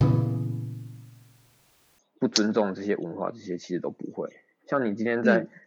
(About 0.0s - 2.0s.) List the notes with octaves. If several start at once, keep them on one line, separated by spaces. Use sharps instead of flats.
A#2 C#3 E3 B3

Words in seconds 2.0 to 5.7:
不尊重这些文化，这些其实都不会。像你今天在